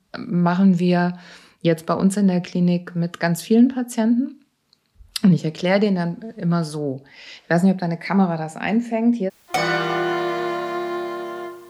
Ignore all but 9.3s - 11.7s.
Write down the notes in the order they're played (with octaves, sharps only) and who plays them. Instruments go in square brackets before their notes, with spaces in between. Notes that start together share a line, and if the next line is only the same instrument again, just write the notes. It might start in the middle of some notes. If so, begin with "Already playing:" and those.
[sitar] A#2 E3 G3 [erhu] F4 [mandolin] F#5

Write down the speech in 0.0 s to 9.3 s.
machen wir jetzt bei uns in der Klinik mit ganz vielen Patienten. Und ich erkläre den dann immer so. Ich weiß nicht, ob deine Kamera das einfängt. Hier